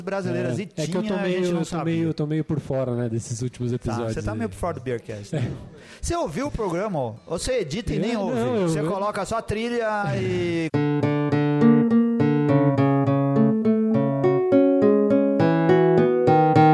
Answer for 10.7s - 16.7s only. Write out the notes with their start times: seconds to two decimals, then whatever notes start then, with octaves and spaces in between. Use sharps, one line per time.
10.74 D3
11.03 D3
11.32 D3
11.61 A#3
11.90 A#3
12.20 D3
12.49 C#3
12.78 C#3
13.07 C#3
13.36 A3
13.65 A3
13.94 C#3
14.24 F#4
14.52 C#4
14.82 G#3
15.10 C#4
15.40 E3
15.69 F#4
15.97 B3
16.27 D#3
16.56 D#3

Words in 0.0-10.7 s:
brasileiras. e é tinha, que eu tô a meio, gente não eu tô sabia. meio, eu tô meio por fora, né, desses últimos Tá, episódios. você tá aí. meio por fora do Beercast. né? Você ouviu o programa? ó? Você edita e nem Eu- ouve. não, eu- você eu- coloca só a trilha e